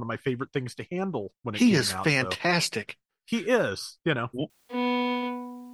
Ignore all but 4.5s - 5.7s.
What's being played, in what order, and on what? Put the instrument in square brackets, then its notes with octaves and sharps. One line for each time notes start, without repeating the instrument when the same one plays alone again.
[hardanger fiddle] B3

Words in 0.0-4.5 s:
of my favorite things to handle when it He came is out. so- fantastic. He is, you know.